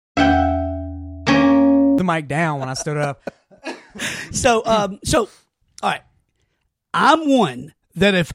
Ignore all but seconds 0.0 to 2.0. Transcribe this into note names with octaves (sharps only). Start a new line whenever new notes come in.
E2 E5 F#5 G5
A#3 C#4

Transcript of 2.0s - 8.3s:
the mic down when I stood up. So, um, so, all right. I'm one that if